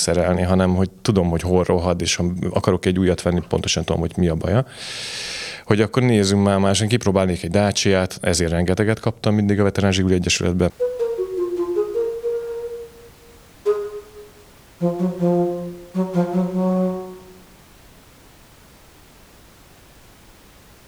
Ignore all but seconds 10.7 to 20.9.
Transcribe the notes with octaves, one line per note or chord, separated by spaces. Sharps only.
B4
A#4
F#4
F4
F4
G#4
A#4
A#4
G#4
F3
F#3
F3
F#3
F3
F#3
F#3